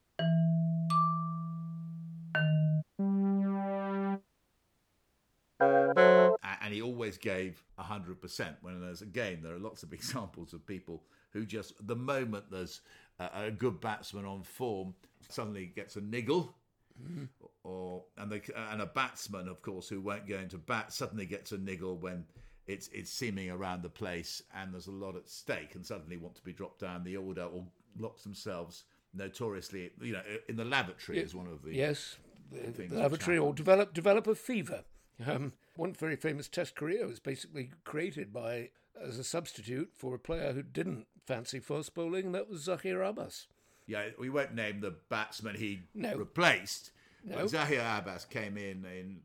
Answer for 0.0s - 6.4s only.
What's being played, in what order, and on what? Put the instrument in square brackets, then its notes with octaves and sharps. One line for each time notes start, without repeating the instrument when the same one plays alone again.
[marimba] E3
D6
D#3
[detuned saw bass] G3
[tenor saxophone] C#3 [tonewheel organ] B4 F5 G5
[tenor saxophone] F#3 [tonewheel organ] A4 E5 [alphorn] C5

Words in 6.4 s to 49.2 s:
and he always gave 100%. When there's, again, there are lots of examples of people who just, the moment there's a, a good batsman on form, suddenly gets a niggle Mm-hmm. Or and they and a batsman, of course, who won't go into bat suddenly gets a niggle when it's it's seeming around the place and there's a lot at stake, and suddenly want to be dropped down the order or locks themselves notoriously, you know, in the lavatory is one of the yes, the, lavatory or develop develop a fever. Um, one very famous Test career was basically created by as a substitute for a player who didn't fancy fast bowling, and that was Zaheer Abbas yeah, we won't name the batsman he no. replaced. No. Zaheer Abbas came in in